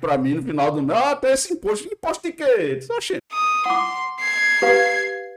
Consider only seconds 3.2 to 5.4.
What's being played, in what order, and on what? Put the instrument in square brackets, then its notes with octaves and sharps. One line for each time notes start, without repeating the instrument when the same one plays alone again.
[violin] D#6
[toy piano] F#5 D6 [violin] C6
[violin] G#6 C7
[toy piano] G4 B4 F5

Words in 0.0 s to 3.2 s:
pra mim no final do mês. Ah, tem esse imposto. Imposto de quê? Eu disse,